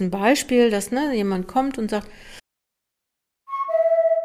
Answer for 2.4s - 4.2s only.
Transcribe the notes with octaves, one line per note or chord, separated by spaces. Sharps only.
C#6
E5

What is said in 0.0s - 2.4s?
ein Beispiel, dass ne, jemand kommt und sagt,